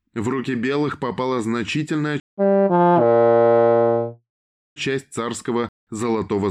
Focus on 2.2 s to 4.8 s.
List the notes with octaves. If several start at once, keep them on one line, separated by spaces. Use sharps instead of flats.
G3
F3
A#2